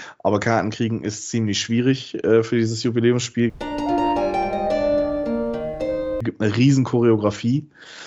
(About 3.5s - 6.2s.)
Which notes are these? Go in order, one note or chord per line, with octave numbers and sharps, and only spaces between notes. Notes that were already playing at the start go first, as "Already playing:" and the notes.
D4 A#5
A#5
F4
A#5
G3 G#5
G5
G#2
D#5
D4 D5
D#3
A#3
D#3
D#4 C5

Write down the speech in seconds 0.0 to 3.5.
Aber Karten kriegen ist ziemlich schwierig äh, für dieses Jubiläumsspiel.